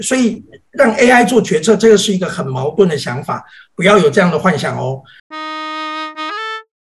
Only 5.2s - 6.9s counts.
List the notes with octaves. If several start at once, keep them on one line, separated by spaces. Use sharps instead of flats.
D#4
D#4
G#4
A4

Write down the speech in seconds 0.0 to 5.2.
所以，让 AI 做决策，这个是一个很矛盾的想法，不要有这样的幻想哦。